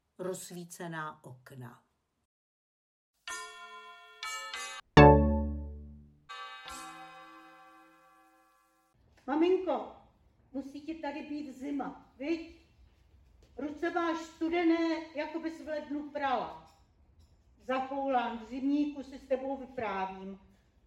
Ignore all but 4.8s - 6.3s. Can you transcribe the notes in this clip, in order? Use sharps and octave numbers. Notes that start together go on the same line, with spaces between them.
D2 D3 C#5 A5